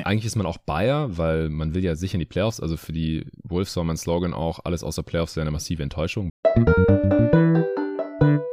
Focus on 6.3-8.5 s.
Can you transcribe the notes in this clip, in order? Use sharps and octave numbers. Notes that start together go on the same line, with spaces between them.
E5
A#2
E2 A#4
F#2
G2 D4
G2
D4
A#2
E3 B4
G4
D4
E5
D3 B4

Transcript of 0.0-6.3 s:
Eigentlich ist man auch Bayer, weil man will ja sicher in die Playoffs. Also für die Wolves war mein Slogan auch, alles außer Playoffs wäre eine massive Enttäuschung,